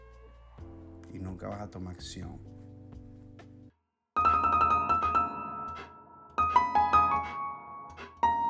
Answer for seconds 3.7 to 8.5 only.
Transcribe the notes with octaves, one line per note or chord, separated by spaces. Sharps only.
D#6
E6
D#6
E6
D#6
E6
D#6
E6
D#6
E6
D#6
B5
G#5
D#6
C#6
A#5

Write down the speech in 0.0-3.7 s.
Y nunca vas a tomar acción